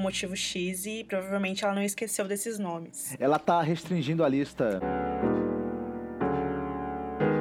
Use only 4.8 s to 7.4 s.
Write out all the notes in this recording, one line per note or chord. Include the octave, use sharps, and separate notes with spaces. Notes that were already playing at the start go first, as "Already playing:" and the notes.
Already playing: D2 C#3 F#3 B3
A#2 G3 B3 D#4
D2 C#3 F#3
D#3 G#3 B3